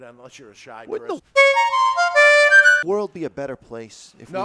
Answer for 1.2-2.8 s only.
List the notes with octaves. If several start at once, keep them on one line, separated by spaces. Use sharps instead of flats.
C#5
A#5
C6
F5
D5
G6
F#6